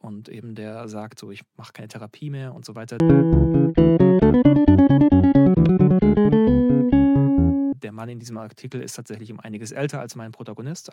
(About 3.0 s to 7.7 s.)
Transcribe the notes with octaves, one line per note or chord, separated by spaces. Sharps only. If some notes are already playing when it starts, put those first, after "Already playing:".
Already playing: E3
C#3
C#2
C#3
D2 E3
C#3 F#3
D2 A3
B3
C#3 D4
D4
F#2 D4
C#4
C#3 C#4
D4
F#2 C#4
C#4
C#3 C#4
F#3
D2 E3
F#3
D3 F#3
F#3
D2 G#3
G#3
D3
A3
C#2 B3
C#3
C#2 C#4
C#3
E2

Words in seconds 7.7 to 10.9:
Der Mann in diesem Artikel ist tatsächlich um einiges älter als mein Protagonist.